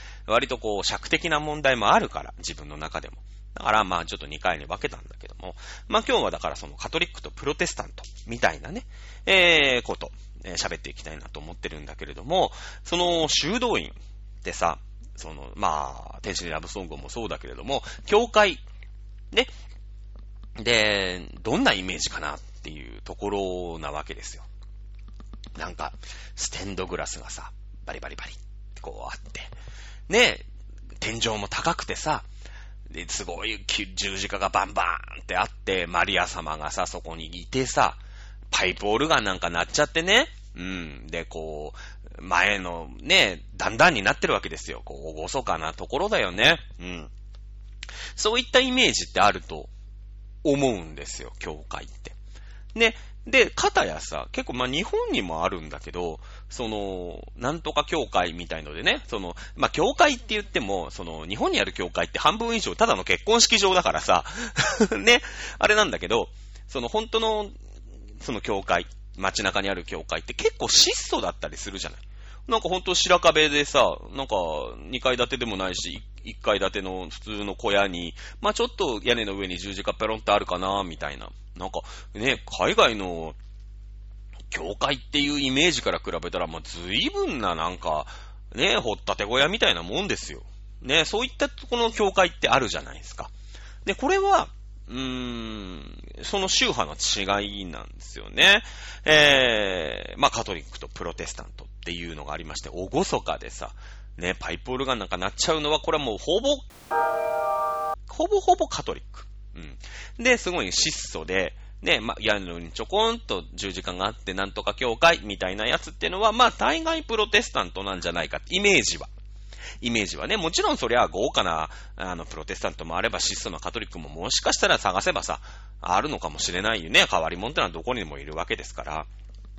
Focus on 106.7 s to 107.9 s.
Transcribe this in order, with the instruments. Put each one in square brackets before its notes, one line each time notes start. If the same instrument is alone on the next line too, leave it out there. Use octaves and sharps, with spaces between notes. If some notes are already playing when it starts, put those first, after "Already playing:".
[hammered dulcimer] G4 A#4 D#5 E5